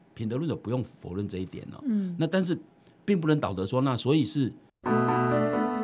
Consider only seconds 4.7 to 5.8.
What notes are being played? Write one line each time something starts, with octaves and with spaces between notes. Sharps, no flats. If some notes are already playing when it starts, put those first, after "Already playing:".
B2 A3
B2
D4
B3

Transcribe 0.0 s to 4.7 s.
品德论者不用否认这一点了。嗯，那但是并不能导得说，那所以是